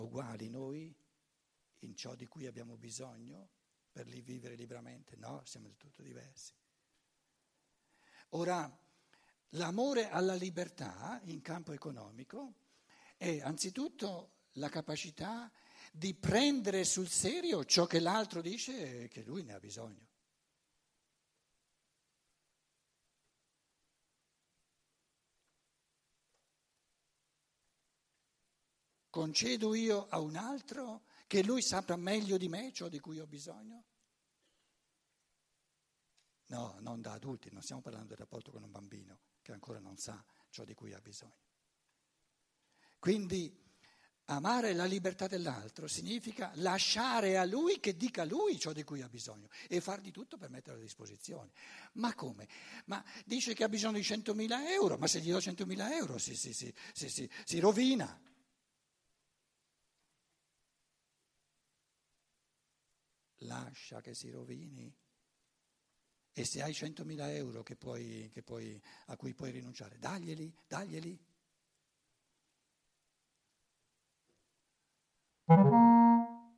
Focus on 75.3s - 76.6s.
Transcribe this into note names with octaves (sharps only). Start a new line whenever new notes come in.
E3
G3
C#3
A#3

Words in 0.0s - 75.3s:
uguali noi in ciò di cui abbiamo bisogno per vivere liberamente? No, siamo del tutto diversi. Ora, l'amore alla libertà in campo economico è anzitutto la capacità di prendere sul serio ciò che l'altro dice che lui ne ha bisogno. Concedo io a un altro che lui sappia meglio di me ciò di cui ho bisogno? No, non da adulti, non stiamo parlando del rapporto con un bambino che ancora non sa ciò di cui ha bisogno. Quindi amare la libertà dell'altro significa lasciare a lui che dica lui ciò di cui ha bisogno e far di tutto per metterlo a disposizione. Ma come? Ma dice che ha bisogno di 100.000 euro, ma se gli do 100.000 euro si, si, si, si rovina. Lascia che si rovini. E se hai 100.000 euro che puoi, che puoi, a cui puoi rinunciare, daglieli, daglieli.